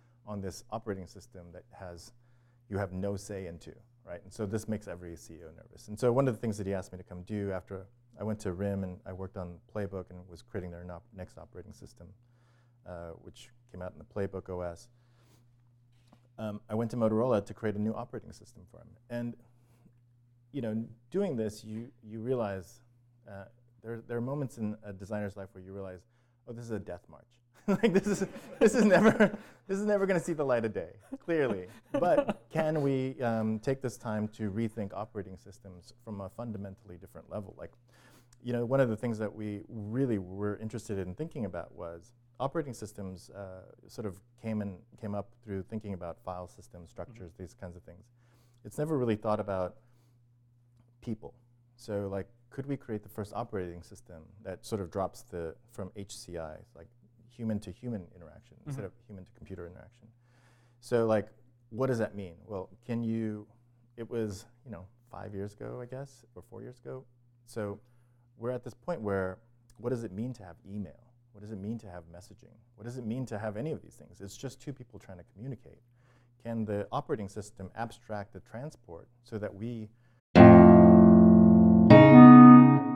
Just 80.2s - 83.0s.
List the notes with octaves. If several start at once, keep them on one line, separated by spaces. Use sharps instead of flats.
F2 A2
C#3 D#4
B3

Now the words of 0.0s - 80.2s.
on this operating system that has you have no say into, right? And so this makes every CEO nervous. And so one of the things that he asked me to come do after I went to RIM and I worked on Playbook and was creating their no- next operating system, uh, which came out in the Playbook OS. Um, I went to Motorola to create a new operating system for him. And you know, doing this, you, you realize uh, there, there are moments in a designer's life where you realize, oh, this is a death march. like this is, this is never, this is never going to see the light of day, clearly. But can we um, take this time to rethink operating systems from a fundamentally different level? Like, you know, one of the things that we really were interested in thinking about was operating systems uh, sort of came and came up through thinking about file systems, structures, these kinds of things. It's never really thought about people. So like, could we create the first operating system that sort of drops the from HCI, like human to human interaction mm-hmm. instead of human to computer interaction? So like, what does that mean? Well, can you? It was you know five years ago, I guess, or four years ago. So we're at this point where what does it mean to have email? What does it mean to have messaging? What does it mean to have any of these things? It's just two people trying to communicate. Can the operating system abstract the transport so that we